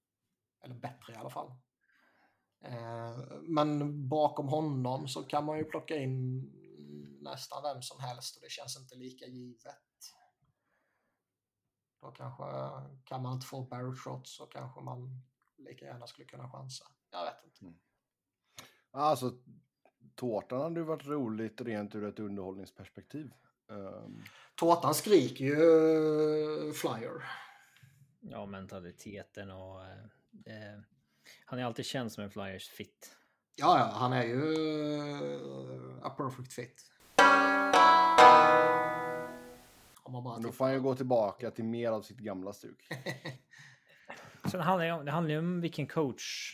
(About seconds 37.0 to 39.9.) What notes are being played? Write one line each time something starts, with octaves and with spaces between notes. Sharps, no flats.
G3 C#4
F#3 E4
B2 D#3 E3 B3